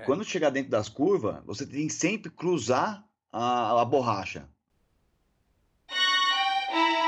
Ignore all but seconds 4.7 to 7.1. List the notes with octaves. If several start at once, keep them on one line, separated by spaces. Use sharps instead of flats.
C#6 F#6 A#6
G5
E4 A#5